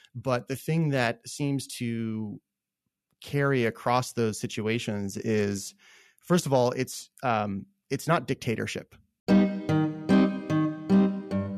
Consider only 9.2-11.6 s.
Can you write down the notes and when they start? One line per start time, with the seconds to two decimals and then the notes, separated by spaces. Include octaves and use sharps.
9.28 G3 B3 D#4
9.69 D#3
10.09 G3 C4 D#4
10.50 D#3
10.89 G3 C4 D#4
11.31 G2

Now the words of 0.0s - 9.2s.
But the thing that seems to carry across those situations is, first of all, it's um, it's not dictatorship